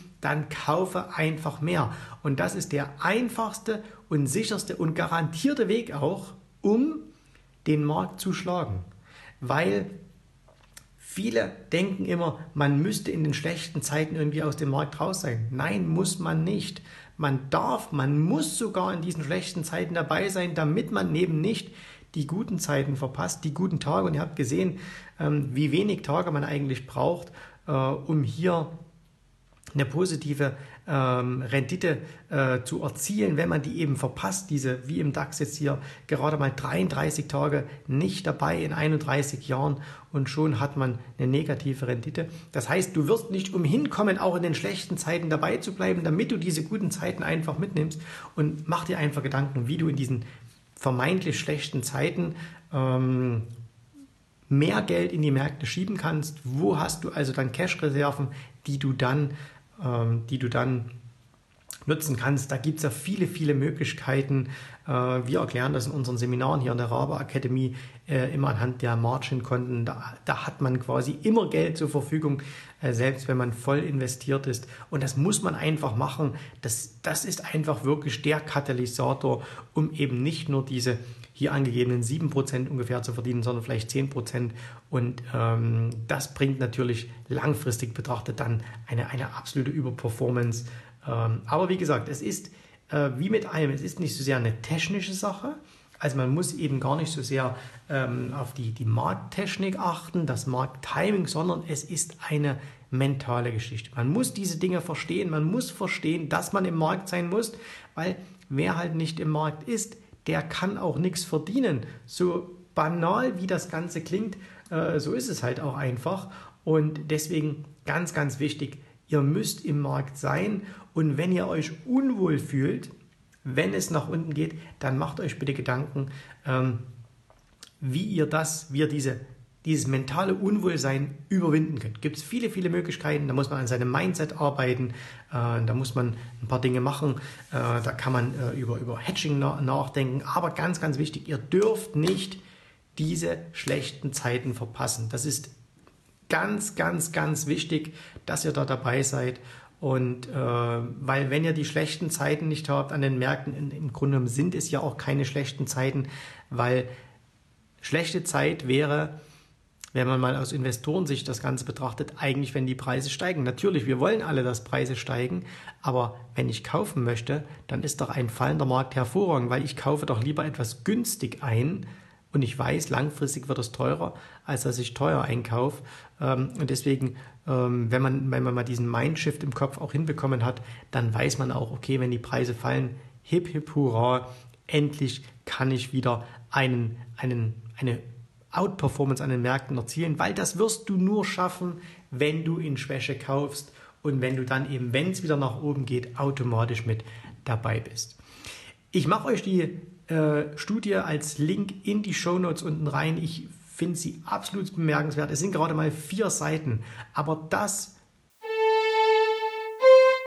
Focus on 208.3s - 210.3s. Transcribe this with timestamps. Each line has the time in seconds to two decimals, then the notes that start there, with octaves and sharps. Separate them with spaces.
208.46 A4
209.81 C5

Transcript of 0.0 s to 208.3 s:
dann kaufe einfach mehr. Und das ist der einfachste und sicherste und garantierte Weg auch, um den Markt zu schlagen. Weil Viele denken immer, man müsste in den schlechten Zeiten irgendwie aus dem Markt raus sein. Nein, muss man nicht. Man darf, man muss sogar in diesen schlechten Zeiten dabei sein, damit man eben nicht die guten Zeiten verpasst, die guten Tage. Und ihr habt gesehen, ähm, wie wenig Tage man eigentlich braucht, äh, um hier eine positive ähm, Rendite äh, zu erzielen, wenn man die eben verpasst, diese wie im DAX jetzt hier gerade mal 33 Tage nicht dabei in 31 Jahren und schon hat man eine negative Rendite. Das heißt, du wirst nicht umhin kommen, auch in den schlechten Zeiten dabei zu bleiben, damit du diese guten Zeiten einfach mitnimmst und mach dir einfach Gedanken, wie du in diesen vermeintlich schlechten Zeiten ähm, mehr Geld in die Märkte schieben kannst. Wo hast du also dann Cash-Reserven, die du dann ähm, die du dann nutzen kannst. Da gibt es ja viele, viele Möglichkeiten. Äh, wir erklären das in unseren Seminaren hier in der Rabe Akademie äh, immer anhand der Margin-Konten. Da, da, hat man quasi immer Geld zur Verfügung, äh, selbst wenn man voll investiert ist. Und das muss man einfach machen. Das, das ist einfach wirklich der Katalysator, um eben nicht nur diese hier angegebenen 7% ungefähr zu verdienen, sondern vielleicht 10%. Und ähm, das bringt natürlich langfristig betrachtet dann eine, eine absolute Überperformance. Ähm, aber wie gesagt, es ist äh, wie mit allem, es ist nicht so sehr eine technische Sache. Also man muss eben gar nicht so sehr ähm, auf die, die Markttechnik achten, das Markttiming, sondern es ist eine mentale Geschichte. Man muss diese Dinge verstehen, man muss verstehen, dass man im Markt sein muss, weil wer halt nicht im Markt ist, der kann auch nichts verdienen. So banal wie das Ganze klingt, äh, so ist es halt auch einfach. Und deswegen ganz, ganz wichtig, ihr müsst im Markt sein. Und wenn ihr euch unwohl fühlt, wenn es nach unten geht, dann macht euch bitte Gedanken, ähm, wie ihr das, wie ihr diese dieses mentale Unwohlsein überwinden könnt. Gibt es viele, viele Möglichkeiten. Da muss man an seinem Mindset arbeiten. Äh, da muss man ein paar Dinge machen. Äh, da kann man äh, über, über Hedging na nachdenken. Aber ganz, ganz wichtig, ihr dürft nicht diese schlechten Zeiten verpassen. Das ist ganz, ganz, ganz wichtig, dass ihr da dabei seid. Und äh, weil wenn ihr die schlechten Zeiten nicht habt an den Märkten, in, im Grunde sind es ja auch keine schlechten Zeiten, weil schlechte Zeit wäre, wenn man mal aus Investorensicht das Ganze betrachtet, eigentlich, wenn die Preise steigen. Natürlich, wir wollen alle, dass Preise steigen, aber wenn ich kaufen möchte, dann ist doch ein fallender Markt hervorragend, weil ich kaufe doch lieber etwas günstig ein, und ich weiß, langfristig wird es teurer, als dass ich teuer einkaufe. Ähm, und deswegen, ähm, wenn man, wenn man mal diesen Mindshift im Kopf auch hinbekommen hat, dann weiß man auch, okay, wenn die Preise fallen, hip, hip, hurra, endlich kann ich wieder einen, einen, eine Outperformance an den Märkten erzielen, weil das wirst du nur schaffen, wenn du in Schwäche kaufst und wenn du dann eben, wenn es wieder nach oben geht, automatisch mit dabei bist. Ich mache euch die äh, Studie als Link in die Show Notes unten rein. Ich finde sie absolut bemerkenswert. Es sind gerade mal vier Seiten, aber das